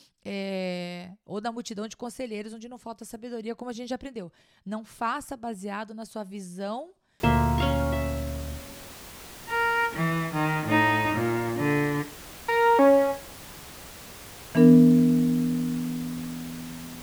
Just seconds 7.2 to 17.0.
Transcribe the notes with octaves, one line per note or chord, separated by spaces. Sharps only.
D2 A#2 A#3 E5 C6
C#4 F5 C#6
E5
A#4
E3
D#3
A2 D#4
A#2
D3
A#4
C#4
E3 B3 D4 A#4